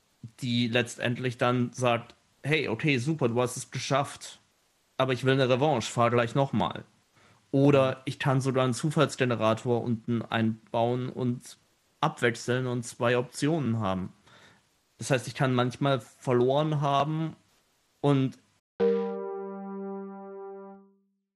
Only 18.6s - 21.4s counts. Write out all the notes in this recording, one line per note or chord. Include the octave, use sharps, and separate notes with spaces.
G3 A#4